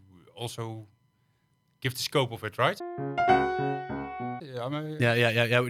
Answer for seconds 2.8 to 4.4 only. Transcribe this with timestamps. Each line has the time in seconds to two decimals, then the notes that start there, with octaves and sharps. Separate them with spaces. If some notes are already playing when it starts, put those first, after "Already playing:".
Already playing: F4
2.98 C#3
3.18 F5
3.28 C#2 F#4 F#5
3.58 C#3
3.89 C#2
4.20 B2